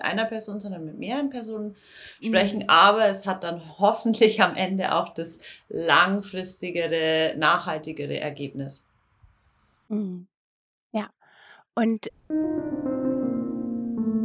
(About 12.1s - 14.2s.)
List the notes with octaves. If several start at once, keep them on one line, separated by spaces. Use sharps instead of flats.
D#4
F4
D4
C4
C4
C4
A#3
A3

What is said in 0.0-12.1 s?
einer Person, sondern mit mehreren Personen sprechen. Mhm. Aber es hat dann hoffentlich am Ende auch das langfristigere, nachhaltigere Ergebnis. Mhm. Ja. Und